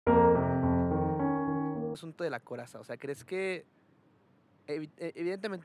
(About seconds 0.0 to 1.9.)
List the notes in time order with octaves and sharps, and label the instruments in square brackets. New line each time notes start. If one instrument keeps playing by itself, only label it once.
[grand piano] F2 A#3 A#4
C3
F2
D#3
C#4
D#3
A#3